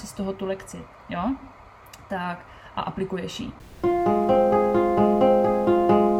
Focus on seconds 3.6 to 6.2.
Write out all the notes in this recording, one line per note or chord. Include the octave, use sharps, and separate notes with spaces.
F4
G#3
C4
G#4
F4
G#3
C4
G#4
F4
G#3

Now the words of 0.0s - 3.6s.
si z toho tu lekci, jo? Tak a aplikuješ ji.